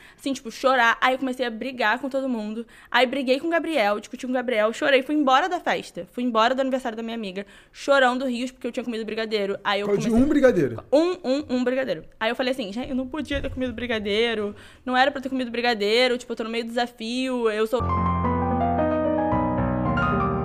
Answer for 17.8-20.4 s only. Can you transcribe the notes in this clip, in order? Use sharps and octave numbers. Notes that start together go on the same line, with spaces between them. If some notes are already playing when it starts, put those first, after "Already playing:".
Already playing: F1 D6
C6
F2
C6
B3 B5
G5
B3
F5
D#4 D#5
D#5
D#4 D5
G#5
B1 B5
B1
D#2 C6
F6
D#6
G3
D6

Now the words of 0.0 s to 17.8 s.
Assim, tipo, chorar. Aí eu comecei a brigar com todo mundo. Aí briguei com o Gabriel, discuti com o Gabriel, chorei, fui embora da festa. Fui embora do aniversário da minha amiga, chorando rios porque eu tinha comido brigadeiro. Aí eu De comecei... um brigadeiro. Um, um, um brigadeiro. Aí eu falei assim, gente, eu não podia ter comido brigadeiro, não era pra ter comido brigadeiro, tipo, eu tô no meio do desafio, eu sou